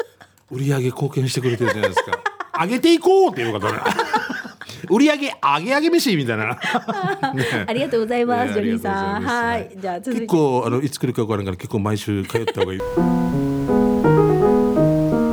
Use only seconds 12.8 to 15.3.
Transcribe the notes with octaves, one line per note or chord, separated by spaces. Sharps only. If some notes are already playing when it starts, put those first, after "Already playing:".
Already playing: B4
F3 B3
C#3
G#3 B3
D#3 A#4
G#4
F#4
G#3 B3 G#4
D#3 D#4
A#3